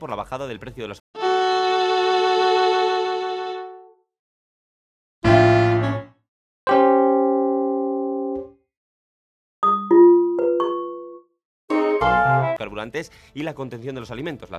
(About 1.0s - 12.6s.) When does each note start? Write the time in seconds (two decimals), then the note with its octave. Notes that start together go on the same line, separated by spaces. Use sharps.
1.17 F#4 A4
5.24 A#1 A2 D4 F4 E5 G5
5.82 C#4
6.67 C#4 G4 C5
9.63 D#6
9.91 F4
10.39 B4
10.60 C#6
11.70 C4 D#4 G#4 C#5
12.01 B1 A4 D5 F5 G#5 C6
12.25 C3
12.41 E4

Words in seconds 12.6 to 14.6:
carburantes y la contención de los alimentos. La